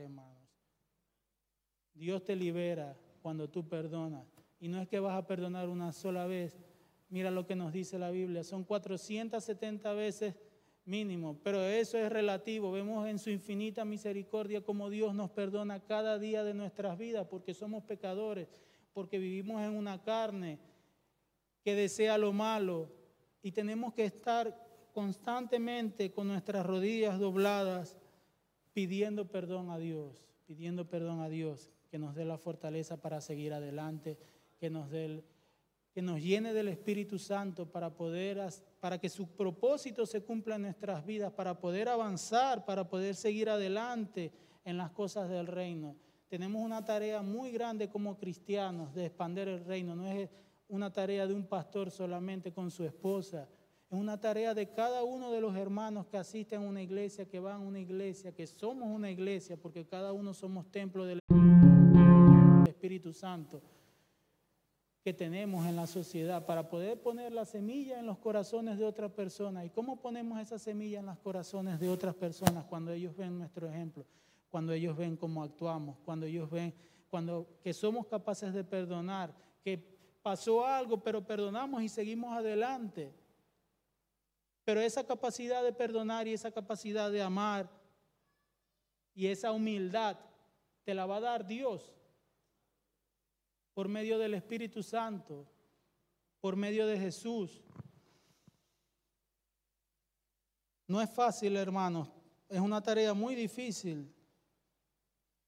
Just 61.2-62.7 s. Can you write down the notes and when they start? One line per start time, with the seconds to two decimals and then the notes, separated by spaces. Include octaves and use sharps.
61.30 F3
61.63 C#3
61.94 F3
62.27 C#3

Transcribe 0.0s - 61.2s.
hermano. Dios te libera cuando tú perdonas. Y no es que vas a perdonar una sola vez. Mira lo que nos dice la Biblia. Son 470 veces mínimo. Pero eso es relativo. Vemos en su infinita misericordia como Dios nos perdona cada día de nuestras vidas porque somos pecadores, porque vivimos en una carne que desea lo malo y tenemos que estar constantemente con nuestras rodillas dobladas pidiendo perdón a Dios, pidiendo perdón a Dios que nos dé la fortaleza para seguir adelante, que nos dé, que nos llene del Espíritu Santo para poder para que su propósito se cumpla en nuestras vidas, para poder avanzar, para poder seguir adelante en las cosas del reino. Tenemos una tarea muy grande como cristianos de expandir el reino, no es una tarea de un pastor solamente con su esposa, es una tarea de cada uno de los hermanos que asisten a una iglesia, que van a una iglesia, que somos una iglesia, porque cada uno somos templo del